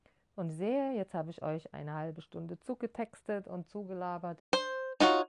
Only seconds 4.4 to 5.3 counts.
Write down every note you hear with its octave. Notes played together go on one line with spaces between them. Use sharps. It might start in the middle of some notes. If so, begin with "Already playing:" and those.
C5
D#4 F4 F#4 C#5